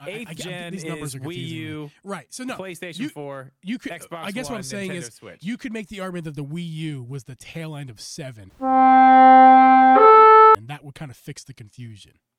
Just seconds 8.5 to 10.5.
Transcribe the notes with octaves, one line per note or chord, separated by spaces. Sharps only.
C4
A4